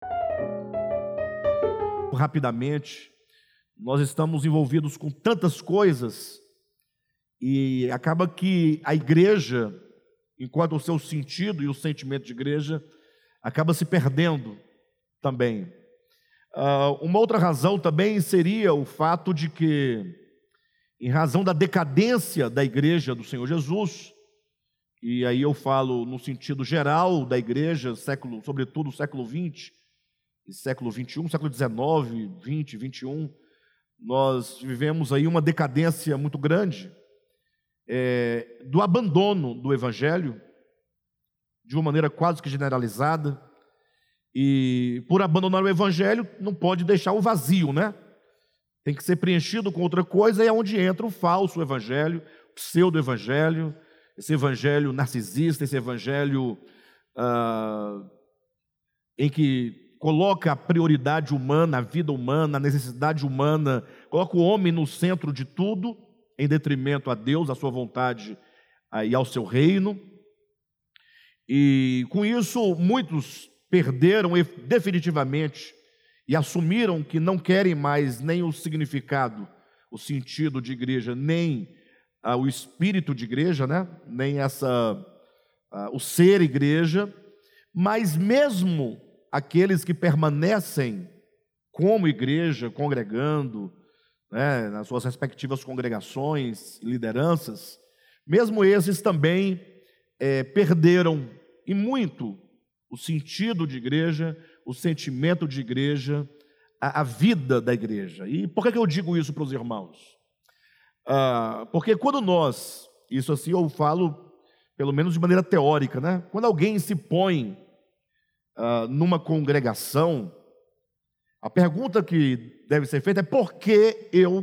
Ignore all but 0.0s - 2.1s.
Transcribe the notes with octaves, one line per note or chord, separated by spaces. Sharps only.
F#5
F5
E5
D#5
B2 G#3 C#4 D5
E5
D5
D#5
D5
A4
G#4
G4